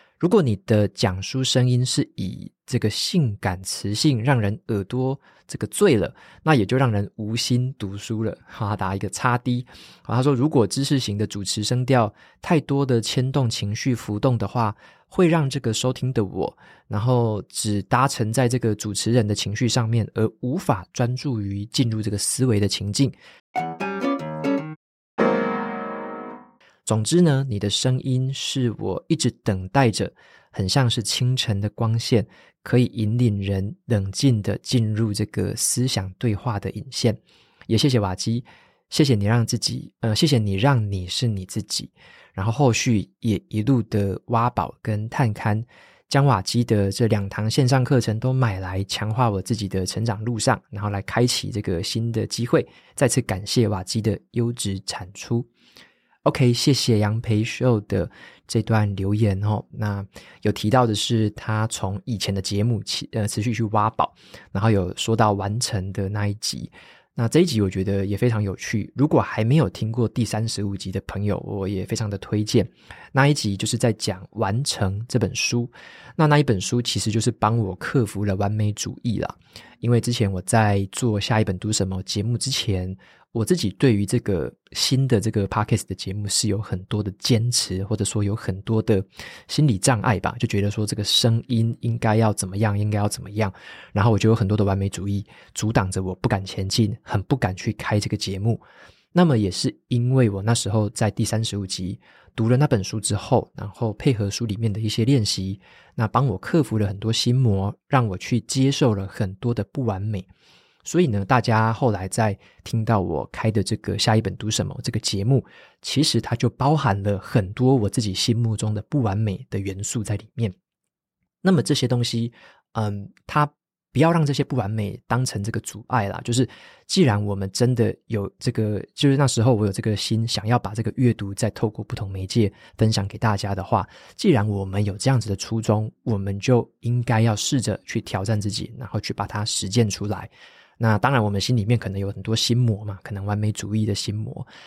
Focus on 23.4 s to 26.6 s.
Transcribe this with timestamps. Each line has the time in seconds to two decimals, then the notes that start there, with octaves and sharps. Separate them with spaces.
23.56 E2 G#2 F#5
23.80 F#2 G3 G#5
24.01 B3 C#4 F4 D5
24.19 D#2
24.44 G3 C#4 A4
24.58 D#3
25.18 E2 D#3 F#3 G#3 A#3 C4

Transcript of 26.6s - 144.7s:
总之呢，你的声音是我一直等待着。很像是清晨的光线，可以引领人冷静地进入这个思想对话的引线。也谢谢瓦基，谢谢你让自己，呃，谢谢你让你是你自己。然后后续也一路的挖宝跟探勘，将瓦基的这两堂线上课程都买来，强化我自己的成长路上，然后来开启这个新的机会。再次感谢瓦基的优质产出。OK，谢谢杨培秀的 这段留言哦。那有提到的是，他从以前的节目持呃持续去挖宝，然后有说到完成的那一集。那这一集我觉得也非常有趣。如果还没有听过第三十五集的朋友，我也非常的推荐。那一集就是在讲《完成》这本书。那那一本书其实就是帮我克服了完美主义啦。因为之前我在做下一本读什么节目之前。我自己对于这个新的这个 Podcast 的节目是有很多的坚持，或者说有很多的 心理障碍吧，就觉得说这个声音应该要怎么样，应该要怎么样，然后我就有很多的完美主义阻挡着我不敢前进，很不敢去开这个节目。那么也是因为我那时候在第三十五集读了那本书之后，然后配合书里面的一些练习，那帮我克服了很多心魔，让我去接受了很多的不完美。所以呢，大家后来在听到我开的这个下一本读什么这个节目，其实它就包含了很多我自己心目中的不完美的元素在里面。那么这些东西，嗯，它不要让这些不完美当成这个阻碍啦。就是既然我们真的有这个，就是那时候我有这个心想要把这个阅读再透过不同媒介分享给大家的话，既然我们有这样子的初衷，我们就应该要试着去挑战自己，然后去把它实践出来。那当然，我们心里面可能有很多心魔嘛，可能完美主义的心魔。